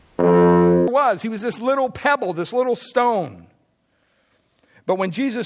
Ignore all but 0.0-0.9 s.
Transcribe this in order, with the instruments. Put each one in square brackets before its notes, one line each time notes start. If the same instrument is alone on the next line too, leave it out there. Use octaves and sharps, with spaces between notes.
[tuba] F2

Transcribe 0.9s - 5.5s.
was. He was this little pebble, this little stone. But when Jesus